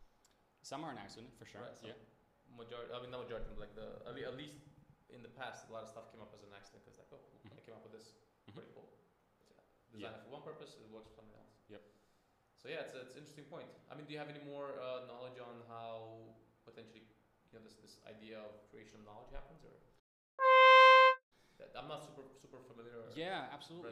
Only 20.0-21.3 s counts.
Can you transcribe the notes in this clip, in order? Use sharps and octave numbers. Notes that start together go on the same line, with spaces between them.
C5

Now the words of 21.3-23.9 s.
that, I'm not super super familiar. Yeah, absolutely.